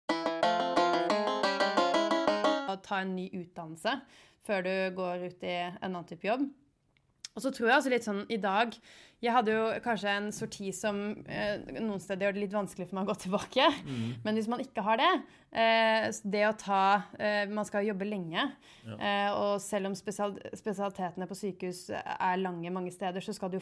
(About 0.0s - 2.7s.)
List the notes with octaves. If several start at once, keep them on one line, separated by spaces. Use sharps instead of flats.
E3 E4
E3
F3 A3 F4
C4
E3 F3 F4
E3
G#3 A3 G#4
C4
G3 C#4 G4
G3 G#3 G4
F3 C#4 F4
G#3 E4
C#4 E4
G#3 D#4
C#4 D#4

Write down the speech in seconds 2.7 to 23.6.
ta en ny utdannelse før du går ut i en annen type jobb. Og så tror jeg altså litt sånn i dag Jeg hadde jo kanskje en sorti som eh, noen steder gjør det litt vanskelig for meg å gå tilbake. Men hvis man ikke har det eh, Det å ta eh, Man skal jobbe lenge. Eh, og selv om spesial, spesialitetene på sykehus er lange mange steder, så skal du